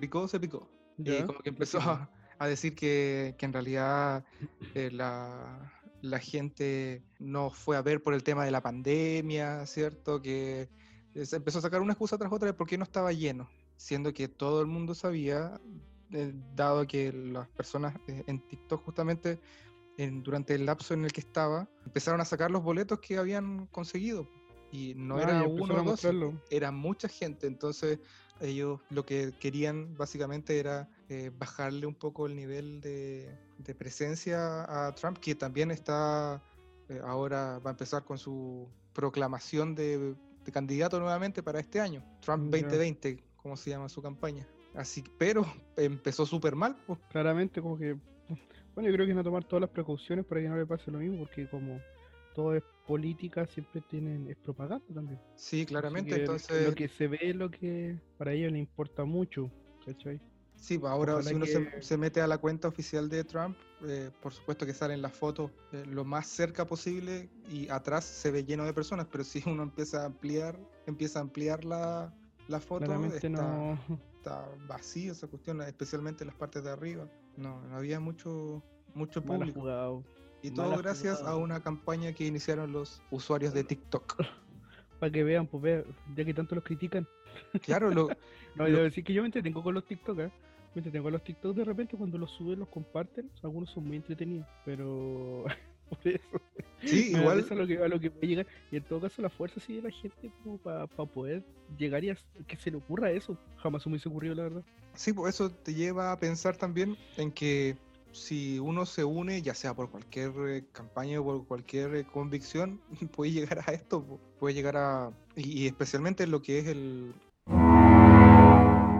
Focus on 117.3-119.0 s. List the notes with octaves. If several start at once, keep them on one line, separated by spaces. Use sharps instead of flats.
E2 G#2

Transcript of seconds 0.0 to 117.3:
picó, se picó. Y como que empezó a, decir que, en realidad eh, la, la gente no fue a ver por el tema de la pandemia, ¿cierto? Que se empezó a sacar una excusa tras otra de por qué no estaba lleno, siendo que todo el mundo sabía, eh, dado que las personas eh, en TikTok justamente durante el lapso en el que estaba, empezaron a sacar los boletos que habían conseguido. Y no ah, era uno o dos, era mucha gente. Entonces ellos lo que querían básicamente era eh, bajarle un poco el nivel de, de, presencia a Trump, que también está ahora va a empezar con su proclamación de candidato nuevamente para este año, Trump 2020, como se llama su campaña. Así, pero empezó súper mal. Claramente, como que, bueno, yo creo que no tomar todas las precauciones para que no le pase lo mismo, porque como todo es política, siempre tienen, es propaganda también. Sí, claramente, entonces... Lo que se ve es lo que para ellos le importa mucho, ¿cachai? Sí, pues ahora si uno se, mete a la cuenta oficial de Trump, eh, por supuesto que salen las fotos eh, lo más cerca posible y atrás se ve lleno de personas, pero si uno empieza a ampliar, empieza a ampliar la, la foto, está, no... está vacío esa cuestión, especialmente en las partes de arriba. No, no había mucho, mucho público. Y todo gracias a una campaña que iniciaron los usuarios de TikTok. Para que vean, pues ya que tanto los critican. Claro, lo, no, debo decir que yo me entretengo con los TikTok, ¿eh? Me entretengo con los TikTok de repente cuando los suben, los comparten. Algunos son muy entretenidos, pero Sí, igual. Eso lo que, a lo que puede llegar. Y en todo caso, la fuerza sigue de la gente como para poder llegar y que se le ocurra eso. Jamás se me hubiese ocurrido, la verdad. Sí, pues eso te lleva a pensar también en que si uno se une, ya sea por cualquier eh, campaña o por cualquier eh, convicción, puede llegar a esto, puede llegar a, y, especialmente en lo que es el,